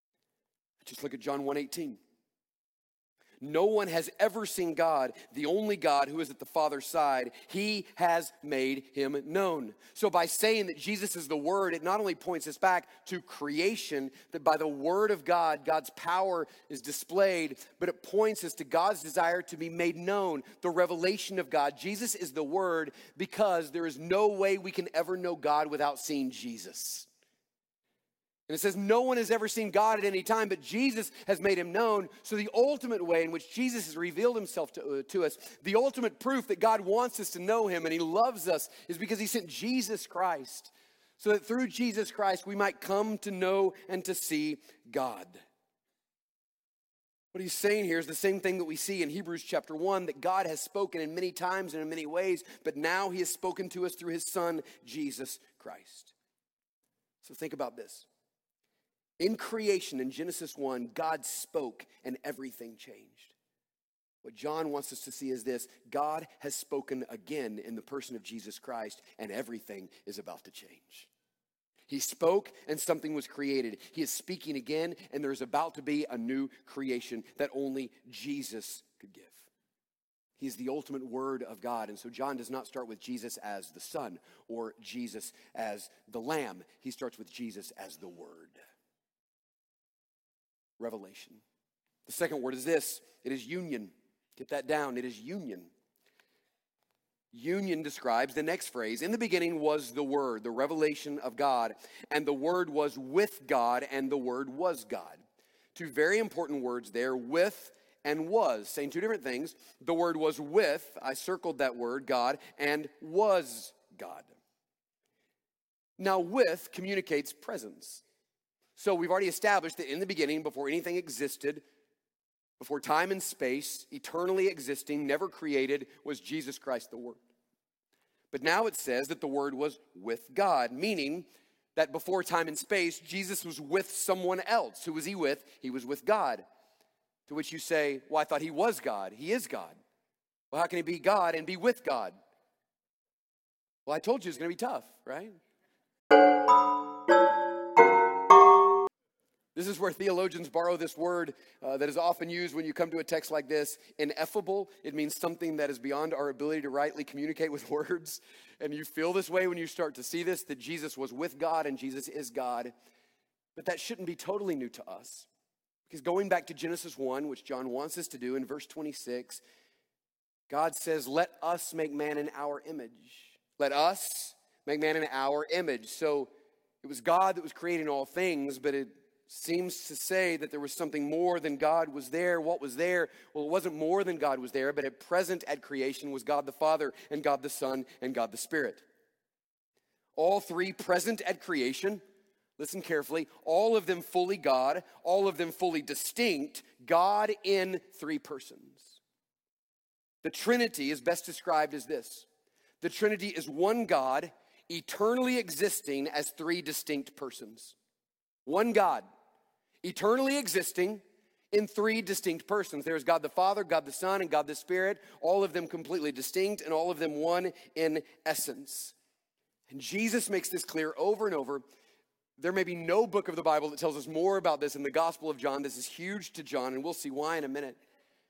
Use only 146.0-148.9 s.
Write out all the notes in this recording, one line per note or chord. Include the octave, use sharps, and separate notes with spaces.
D4 A4 C5 C#5 F#5 G#5
B5 D#6 E6
F4 C#5 D5 A5 E6
C#4 F#4 A#4 F5 G5 A#5
G4 E5 F#5 A#5 C#6 D6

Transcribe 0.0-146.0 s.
Just look at John 1:18. No one has ever seen God, the only God who is at the Father's side. He has made him known. So, by saying that Jesus is the Word, it not only points us back to creation, that by the Word of God, God's power is displayed, but it points us to God's desire to be made known, the revelation of God. Jesus is the Word because there is no way we can ever know God without seeing Jesus. And it says, No one has ever seen God at any time, but Jesus has made him known. So, the ultimate way in which Jesus has revealed himself to, uh, to us, the ultimate proof that God wants us to know him and he loves us, is because he sent Jesus Christ. So that through Jesus Christ, we might come to know and to see God. What he's saying here is the same thing that we see in Hebrews chapter 1 that God has spoken in many times and in many ways, but now he has spoken to us through his son, Jesus Christ. So think about this. In creation, in Genesis 1, God spoke and everything changed. What John wants us to see is this God has spoken again in the person of Jesus Christ, and everything is about to change. He spoke and something was created. He is speaking again, and there's about to be a new creation that only Jesus could give. He's the ultimate word of God. And so John does not start with Jesus as the Son or Jesus as the Lamb. He starts with Jesus as the Word revelation. The second word is this it is union. Get that down. It is union. Union describes the next phrase. In the beginning was the Word, the revelation of God, and the Word was with God, and the Word was God. Two very important words there with and was, saying two different things. The word was with, I circled that word, God, and was God. Now, with communicates presence. So we've already established that in the beginning, before anything existed, before time and space, eternally existing, never created, was Jesus Christ the Word. But now it says that the Word was with God, meaning that before time and space, Jesus was with someone else. Who was he with? He was with God. To which you say, Well, I thought he was God. He is God. Well, how can he be God and be with God? Well, I told you it's going to be tough, right?